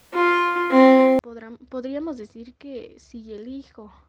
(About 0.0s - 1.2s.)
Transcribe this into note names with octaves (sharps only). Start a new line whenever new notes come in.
F4
C4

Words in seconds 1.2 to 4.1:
podríamos decir que si el hijo